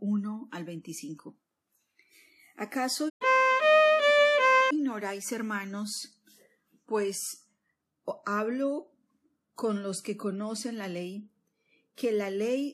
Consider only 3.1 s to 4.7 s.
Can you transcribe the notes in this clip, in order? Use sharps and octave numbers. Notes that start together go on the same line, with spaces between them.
C5
D#5
D5
C5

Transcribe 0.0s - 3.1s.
1 al 25. ¿Acaso